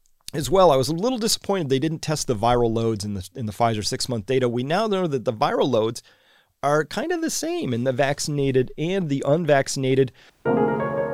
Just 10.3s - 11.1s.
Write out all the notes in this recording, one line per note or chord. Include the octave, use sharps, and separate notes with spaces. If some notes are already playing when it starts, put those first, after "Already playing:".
D2 C3 F3 A#3 A#4
G#4
A#4
C#5
C#5